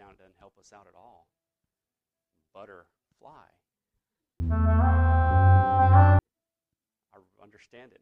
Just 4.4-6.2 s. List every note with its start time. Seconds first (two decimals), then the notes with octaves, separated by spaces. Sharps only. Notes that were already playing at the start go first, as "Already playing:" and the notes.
Already playing: E2
4.50 A3
4.67 A3
4.83 C4
5.31 F#2
5.55 G2
5.79 F#2 C4
5.96 D4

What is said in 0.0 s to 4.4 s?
down. It doesn't help us out at all. Butterfly.